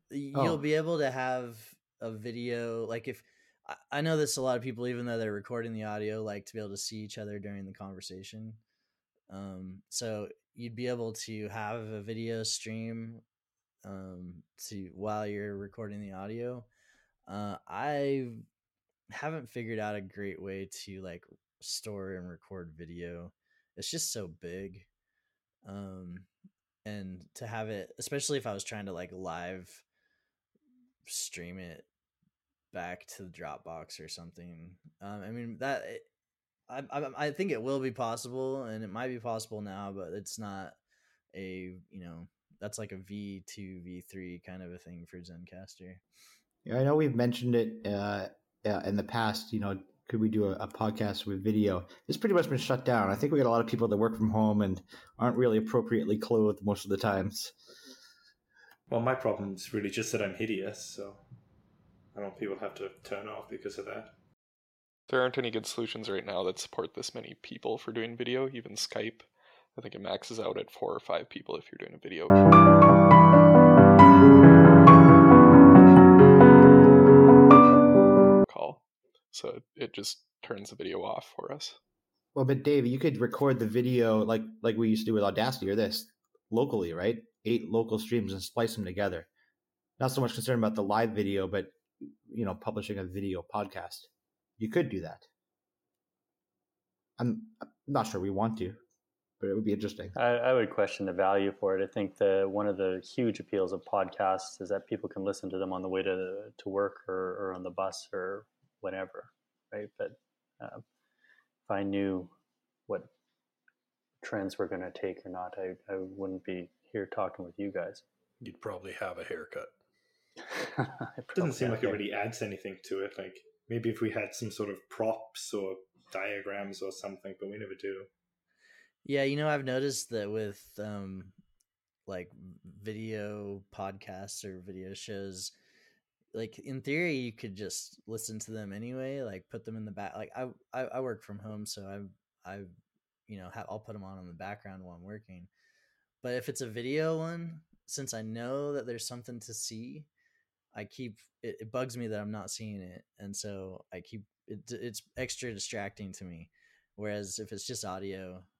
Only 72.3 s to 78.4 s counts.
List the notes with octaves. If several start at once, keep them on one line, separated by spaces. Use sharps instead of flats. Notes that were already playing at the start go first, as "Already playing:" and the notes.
Already playing: G2
E3
D6
D4
C#6
G2
E3 B5
D4
B3
G2
F#2 B5
C#3
E3
F#2
E3 C#6
E3
B3
F#2
F#3
F#3
C#3
B3
C#3
C#3
C#3
B3
D4 D6
D4
G3
G3